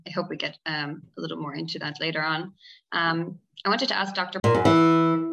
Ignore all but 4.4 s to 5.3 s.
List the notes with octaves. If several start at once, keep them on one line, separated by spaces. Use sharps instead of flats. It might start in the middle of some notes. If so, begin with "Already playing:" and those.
A#2
F#2
E3